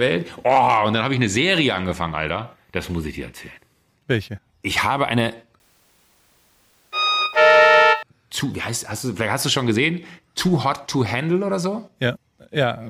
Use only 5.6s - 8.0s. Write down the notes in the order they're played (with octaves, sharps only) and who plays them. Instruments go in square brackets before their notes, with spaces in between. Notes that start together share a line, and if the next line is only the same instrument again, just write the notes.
[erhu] D#6
[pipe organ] A4 A#4 [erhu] D#5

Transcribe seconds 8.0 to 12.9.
zu, wie heißt, hast du, vielleicht hast du schon gesehen, Too Hot to Handle oder so? Ja, ja.